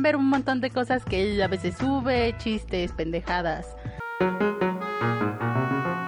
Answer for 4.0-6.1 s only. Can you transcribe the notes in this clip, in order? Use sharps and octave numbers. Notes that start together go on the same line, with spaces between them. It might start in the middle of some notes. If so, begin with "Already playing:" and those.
Already playing: A#4
F#3
G#3
F#3
G#4
A#2
G#2
A#2 F#4
C3
C#3
F3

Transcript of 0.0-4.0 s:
ver un montón de cosas que él a veces sube, chistes, pendejadas.